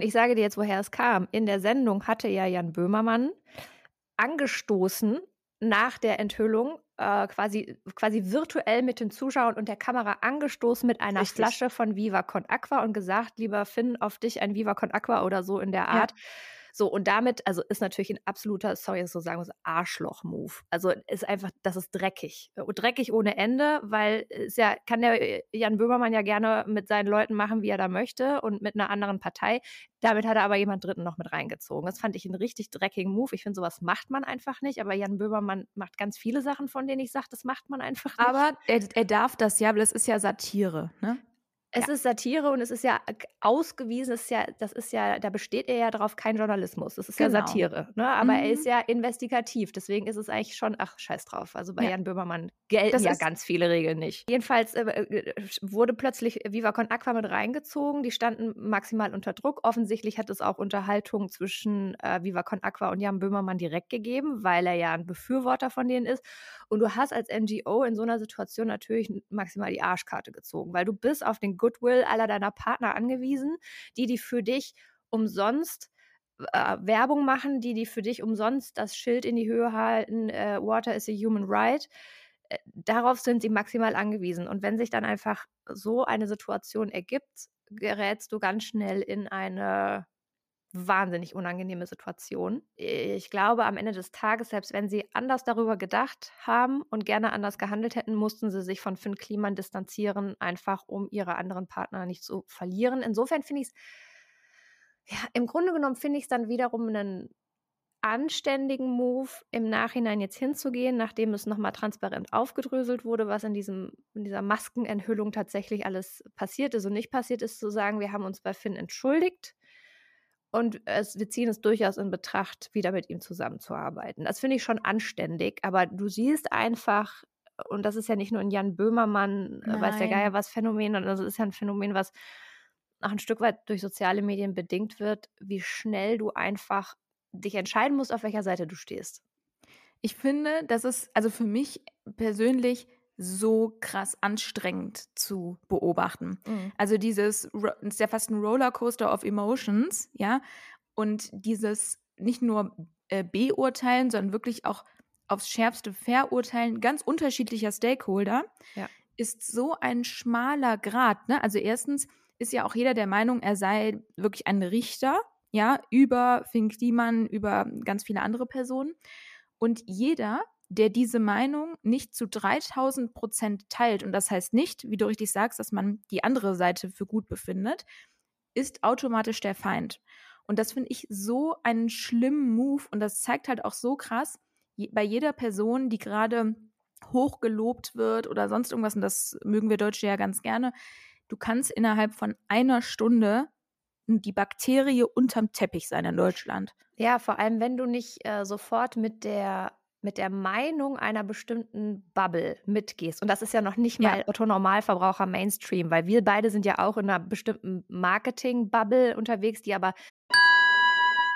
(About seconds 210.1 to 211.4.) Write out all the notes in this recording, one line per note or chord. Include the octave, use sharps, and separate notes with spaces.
B5 G#6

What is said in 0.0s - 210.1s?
ich sage dir jetzt, woher es kam. In der Sendung hatte ja Jan Böhmermann angestoßen nach der Enthüllung äh, quasi, quasi virtuell mit den Zuschauern und der Kamera angestoßen mit einer Richtig. Flasche von Viva Con Aqua und gesagt, lieber Finn, auf dich ein Viva Con Aqua oder so in der Art. Ja. So, und damit, also ist natürlich ein absoluter, sorry, dass ich so sagen muss, Arschloch-Move. Also ist einfach, das ist dreckig. Und dreckig ohne Ende, weil es ja, kann der Jan Böhmermann ja gerne mit seinen Leuten machen, wie er da möchte und mit einer anderen Partei. Damit hat er aber jemand Dritten noch mit reingezogen. Das fand ich einen richtig dreckigen Move. Ich finde, sowas macht man einfach nicht. Aber Jan Böhmermann macht ganz viele Sachen, von denen ich sage, das macht man einfach nicht. Aber er, er darf das ja, weil es ist ja Satire, ne? Es ja. ist Satire und es ist ja ausgewiesen, es ist ja, das ist ja, da besteht er ja drauf kein Journalismus. Das ist genau. ja Satire. Ne? Aber mhm. er ist ja investigativ. Deswegen ist es eigentlich schon, ach, scheiß drauf. Also bei ja. Jan Böhmermann gelten das ja ganz viele Regeln nicht. Jedenfalls äh, äh, wurde plötzlich Viva Con Aqua mit reingezogen. Die standen maximal unter Druck. Offensichtlich hat es auch Unterhaltung zwischen äh, Viva Con Aqua und Jan Böhmermann direkt gegeben, weil er ja ein Befürworter von denen ist. Und du hast als NGO in so einer Situation natürlich maximal die Arschkarte gezogen, weil du bist auf den Goodwill aller deiner Partner angewiesen, die die für dich umsonst äh, Werbung machen, die die für dich umsonst das Schild in die Höhe halten, äh, Water is a human right. Äh, darauf sind sie maximal angewiesen. Und wenn sich dann einfach so eine Situation ergibt, gerätst du ganz schnell in eine wahnsinnig unangenehme Situation. Ich glaube, am Ende des Tages, selbst wenn sie anders darüber gedacht haben und gerne anders gehandelt hätten, mussten sie sich von Finn Kliman distanzieren, einfach um ihre anderen Partner nicht zu verlieren. Insofern finde ich es, ja, im Grunde genommen finde ich es dann wiederum einen anständigen Move, im Nachhinein jetzt hinzugehen, nachdem es nochmal transparent aufgedröselt wurde, was in, diesem, in dieser Maskenenthüllung tatsächlich alles passiert ist und nicht passiert ist, zu sagen, wir haben uns bei Finn entschuldigt und es, wir ziehen es durchaus in Betracht, wieder mit ihm zusammenzuarbeiten. Das finde ich schon anständig, aber du siehst einfach, und das ist ja nicht nur in Jan Böhmermann, Nein. Äh, weiß der Geier was Phänomen, sondern das ist ja ein Phänomen, was auch ein Stück weit durch soziale Medien bedingt wird, wie schnell du einfach dich entscheiden musst, auf welcher Seite du stehst. Ich finde, das ist also für mich persönlich so krass anstrengend zu beobachten. Mhm. Also dieses, ist ja fast ein Rollercoaster of Emotions, ja, und dieses nicht nur äh, beurteilen, sondern wirklich auch aufs Schärfste verurteilen, ganz unterschiedlicher Stakeholder, ja. ist so ein schmaler Grad. Ne? Also erstens ist ja auch jeder der Meinung, er sei wirklich ein Richter, ja, über Fink Diemann, über ganz viele andere Personen. Und jeder der diese Meinung nicht zu 3000 Prozent teilt, und das heißt nicht, wie du richtig sagst, dass man die andere Seite für gut befindet, ist automatisch der Feind. Und das finde ich so einen schlimmen Move und das zeigt halt auch so krass, bei jeder Person, die gerade hochgelobt wird oder sonst irgendwas, und das mögen wir Deutsche ja ganz gerne, du kannst innerhalb von einer Stunde die Bakterie unterm Teppich sein in Deutschland. Ja, vor allem, wenn du nicht äh, sofort mit der mit der Meinung einer bestimmten Bubble mitgehst. Und das ist ja noch nicht mal ja. Otto Normalverbraucher Mainstream, weil wir beide sind ja auch in einer bestimmten Marketing-Bubble unterwegs, die aber